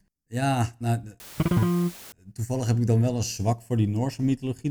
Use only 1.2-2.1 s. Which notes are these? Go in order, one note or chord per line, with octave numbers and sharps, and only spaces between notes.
D#3
E3
F3
A2
F3